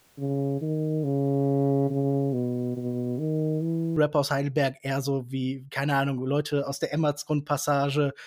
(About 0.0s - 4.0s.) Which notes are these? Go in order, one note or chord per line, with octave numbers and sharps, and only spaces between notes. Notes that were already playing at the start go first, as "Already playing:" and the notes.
C#3
D#3
C#3
C#3
B2
B2
D#3
E3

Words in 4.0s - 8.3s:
Rapper aus Heidelberg eher so wie, keine Ahnung, Leute aus der Emmertsgrundpassage,